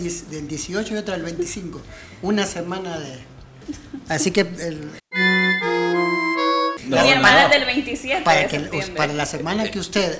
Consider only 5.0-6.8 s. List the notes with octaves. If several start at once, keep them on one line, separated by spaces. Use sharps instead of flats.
F#3 B4 A6 C7
F3 G#4 A#4
E4 C6
B4 C#5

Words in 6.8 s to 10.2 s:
mi hermana es del 27 para, de que, septiembre. para la semana que usted